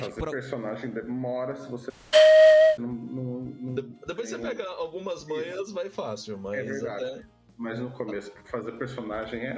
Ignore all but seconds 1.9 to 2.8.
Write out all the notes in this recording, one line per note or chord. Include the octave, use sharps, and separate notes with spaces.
D#5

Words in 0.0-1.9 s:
fazer por- personagem demora se você